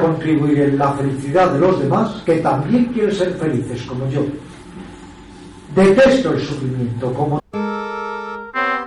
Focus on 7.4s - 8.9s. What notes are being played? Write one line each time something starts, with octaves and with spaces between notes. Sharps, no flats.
G#3 A4 A#4 D6 E6
B3 C4 G4 C#5 C6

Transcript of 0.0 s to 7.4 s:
contribuir en la felicidad de los demás que también quieren ser felices como yo. Detesto el sufrimiento como